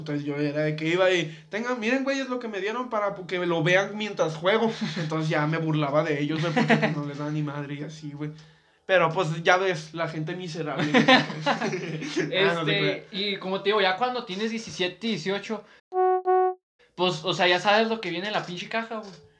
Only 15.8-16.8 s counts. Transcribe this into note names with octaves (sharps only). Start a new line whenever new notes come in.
F#4
F#4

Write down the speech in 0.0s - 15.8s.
Entonces yo era de que iba y, tengan, miren, güey, es lo que me dieron para que lo vean mientras juego. Entonces ya me burlaba de ellos, güey, porque pues, no les da ni madre y así, güey. Pero pues ya ves, la gente miserable. Ah, no. Este, y como te digo, ya cuando tienes 17, 18,